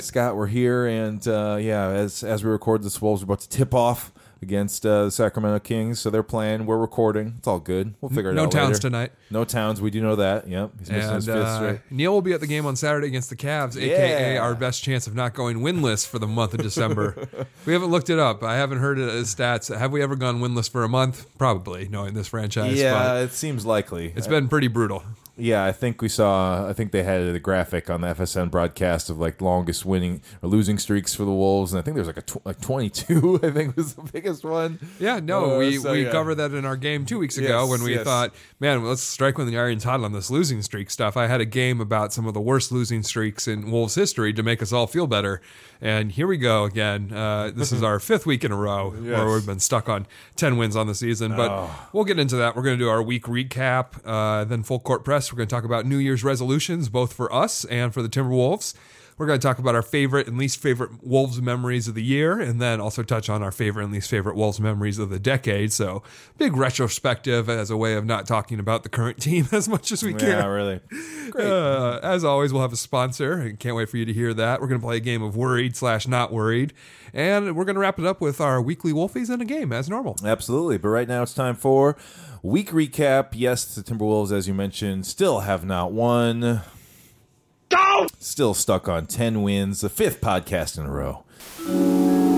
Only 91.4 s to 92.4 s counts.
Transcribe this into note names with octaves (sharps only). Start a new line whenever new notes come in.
E4
A2 F#3 C#4 D4 F#4
E4 G#4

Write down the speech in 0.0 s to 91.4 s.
Scott, we're here, and uh, yeah, as as we record this, Wolves are about to tip off against uh, the Sacramento Kings, so they're playing. We're recording. It's all good. We'll figure it No out. No Towns later. tonight. No towns. We do know that. Yep. He's missing his And fifth uh, straight. Neil will be at the game on Saturday against the Cavs, aka our best chance of not going winless for the month of December. we haven't looked it up. I haven't heard it as stats. Have we ever gone winless for a month? Probably, knowing this franchise. Yeah, it seems likely. it's been pretty brutal. Yeah, I think we saw. I think they had a graphic on the FSN broadcast of like longest winning or losing streaks for the Wolves, and I think there was like a tw- like twenty two. I think was the biggest one. Yeah, no, Uh, we, so, we yeah. covered that in our game two weeks ago Yes, when we yes. thought, man, let's strike when the iron's hot on this losing streak stuff. I had a game about some of the worst losing streaks in Wolves history to make us all feel better. And here we go again. Uh, this is our fifth week in a row Yes. where we've been stuck on 10 wins on the season. But Oh. we'll get into that. We're going to do our week recap, uh, then full court press. We're going to talk about New Year's resolutions, both for us and for the Timberwolves. We're going to talk about our favorite and least favorite Wolves memories of the year, and then also touch on our favorite and least favorite Wolves memories of the decade. So, big retrospective as a way of not talking about the current team as much as we Yeah, can. really. Great. Uh, as always, we'll have a sponsor. and can't wait for you to hear that. We're going to play a game of worried slash not worried, and we're going to wrap it up with our weekly Wolfies and a game as normal. Absolutely. But right now it's time for week recap. Yes, the Timberwolves, as you mentioned, still have not won. Still stuck on 10 wins, the fifth podcast in a row.